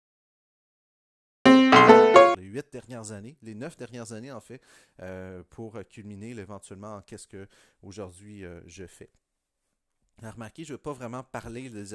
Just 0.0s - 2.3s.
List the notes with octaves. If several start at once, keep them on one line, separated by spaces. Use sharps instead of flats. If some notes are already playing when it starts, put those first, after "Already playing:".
C4
B1 C6
A3 B3 A4
F4 C#5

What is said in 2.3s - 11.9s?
les huit dernières années, les neuf dernières années en fait, euh, pour culminer éventuellement en qu'est-ce que aujourd'hui je fais. Remarquez, je ne vais pas vraiment parler des